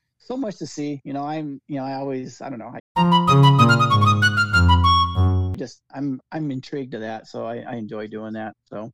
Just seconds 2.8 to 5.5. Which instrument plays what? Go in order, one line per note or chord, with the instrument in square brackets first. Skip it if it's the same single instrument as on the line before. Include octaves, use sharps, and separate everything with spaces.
[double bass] F3 [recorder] A#5
[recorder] B5
[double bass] C#3 [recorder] D#6
[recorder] B5
[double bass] A#2 [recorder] D#6
[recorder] F6
D#6
[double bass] G#2 [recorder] C#6
[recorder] C#6
D#6
F#6
F6
[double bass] F2 [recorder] F6
[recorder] B5
C#6
[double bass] F#2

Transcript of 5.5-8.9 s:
just, I'm, I'm intrigued to that. So I, I enjoy doing that. So,